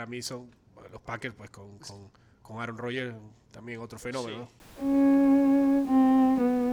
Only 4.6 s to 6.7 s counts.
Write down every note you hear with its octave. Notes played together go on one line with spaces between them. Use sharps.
C#4
C4
B3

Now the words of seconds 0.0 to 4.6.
mí son los Packers, pues con, con, Aaron Rodgers, también otro fenómeno.